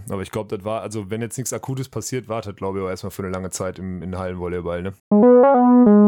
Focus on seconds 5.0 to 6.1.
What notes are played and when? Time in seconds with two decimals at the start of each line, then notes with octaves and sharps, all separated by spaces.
5.11 G#3
5.23 B3
5.43 C#4
5.54 B3
5.86 G#3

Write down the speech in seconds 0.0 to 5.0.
Aber ich glaube, das war, also wenn jetzt nichts Akutes passiert, wartet, glaube ich, auch erstmal für eine lange Zeit im, in Hallenvolleyball, ne?